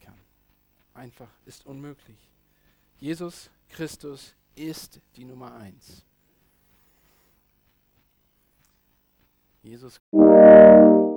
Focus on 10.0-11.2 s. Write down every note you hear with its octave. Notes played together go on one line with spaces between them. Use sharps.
G3 A#3 D#4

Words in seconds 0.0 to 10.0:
kann. Einfach ist unmöglich. Jesus Christus ist die Nummer eins. Jesus